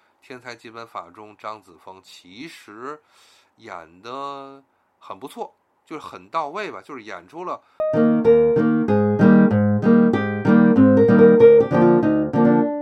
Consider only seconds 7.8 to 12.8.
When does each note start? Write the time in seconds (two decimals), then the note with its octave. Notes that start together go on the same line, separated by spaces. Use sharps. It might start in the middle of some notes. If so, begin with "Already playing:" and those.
Already playing: D#5
7.93 D#3 G3 A#3
8.24 D#2 A#4
8.56 D#3 G3 A#3
8.88 G#2 G#4
9.19 D#3 G3 A#3
9.51 G#2
9.82 D#3 G3 A#3
10.13 G#2 G4
10.45 D#3 G3 A#3
10.76 G#2 C4
10.97 A#4
11.08 D#3 G3 A#3
11.19 A#4
11.39 D2 A#4
11.60 G4
11.71 D3 F3 A#3 G4
11.82 F4
12.03 D2 D#4
12.33 D3 F3 A#3
12.45 D4